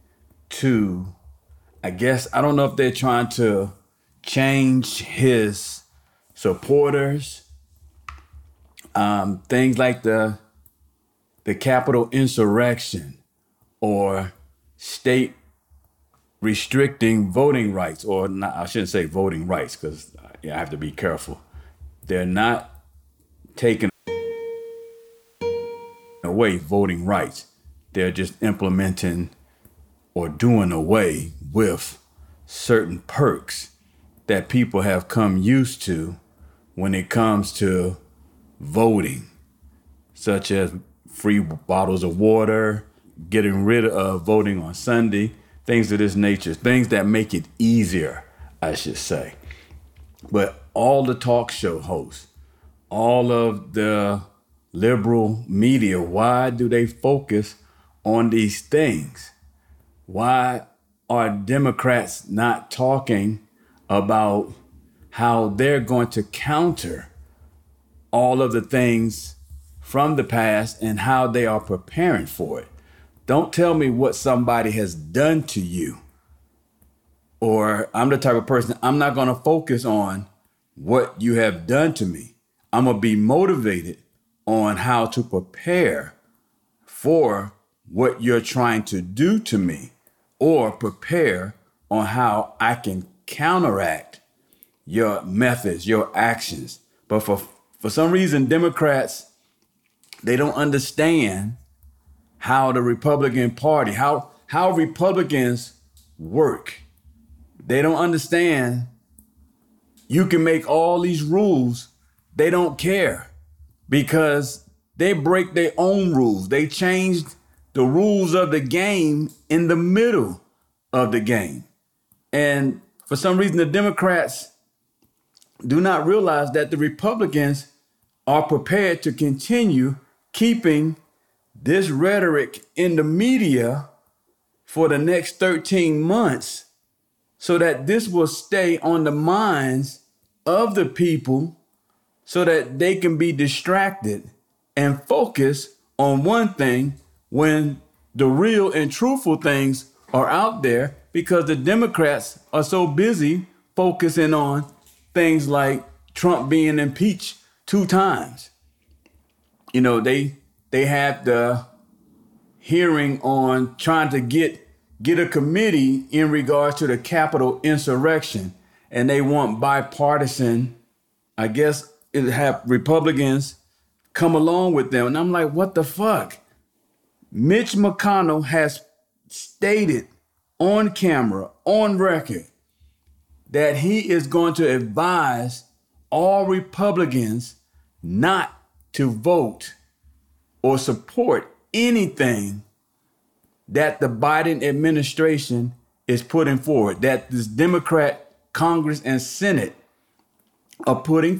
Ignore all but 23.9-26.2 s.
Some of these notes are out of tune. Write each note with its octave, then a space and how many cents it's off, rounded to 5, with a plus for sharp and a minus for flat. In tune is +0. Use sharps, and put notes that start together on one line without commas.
A#4 -25
A#4 +15